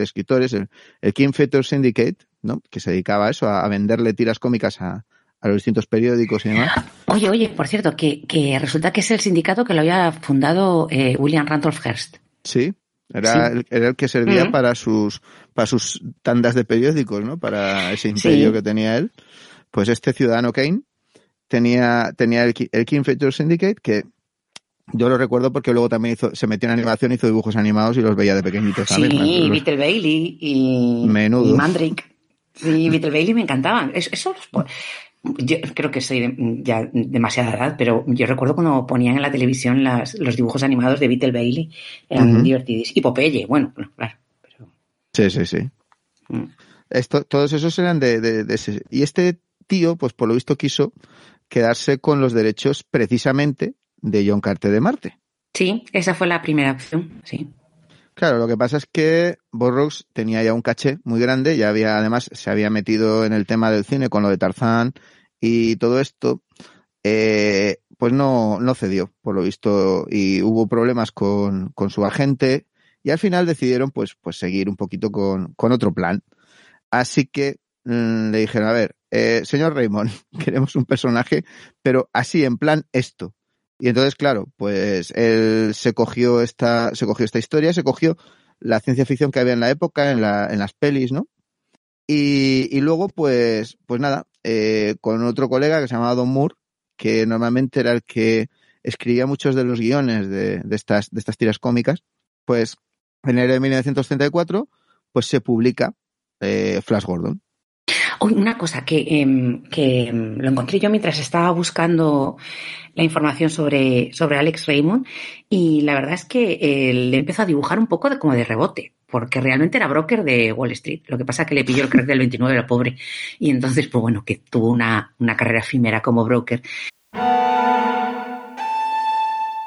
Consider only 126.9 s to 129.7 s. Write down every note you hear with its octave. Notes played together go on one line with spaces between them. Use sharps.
A3 B3 A#4 F#5 A5
A5